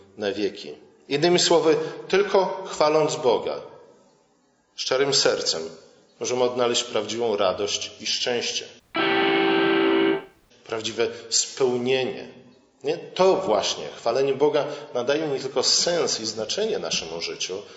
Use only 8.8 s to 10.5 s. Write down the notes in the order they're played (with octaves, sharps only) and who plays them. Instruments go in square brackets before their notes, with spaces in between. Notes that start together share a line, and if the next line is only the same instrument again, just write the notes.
[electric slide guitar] E4 G4 A4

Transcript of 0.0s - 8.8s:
na wieki. Innymi słowy, tylko chwaląc Boga, szczerym sercem, możemy odnaleźć prawdziwą radość i szczęście,